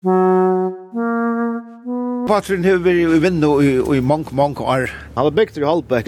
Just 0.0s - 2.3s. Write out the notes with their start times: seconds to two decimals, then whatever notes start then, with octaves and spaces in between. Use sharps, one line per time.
0.04 F#3
0.93 A#3
1.84 B3